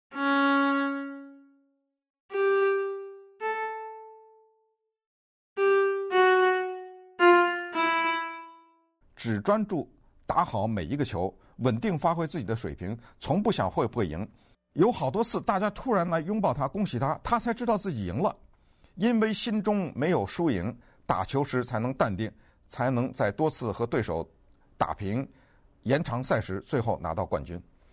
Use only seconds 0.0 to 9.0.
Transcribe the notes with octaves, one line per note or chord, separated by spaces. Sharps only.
C#4
G4
A4
G4
F#4
F4
E4